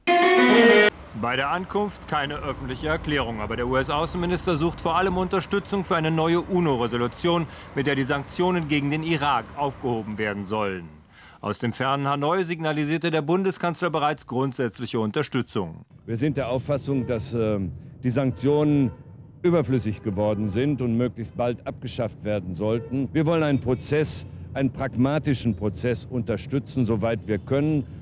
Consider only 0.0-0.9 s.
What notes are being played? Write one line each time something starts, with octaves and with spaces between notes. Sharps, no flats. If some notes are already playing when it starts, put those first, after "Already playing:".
F4
F#4
B3
G#3
A#3
G#3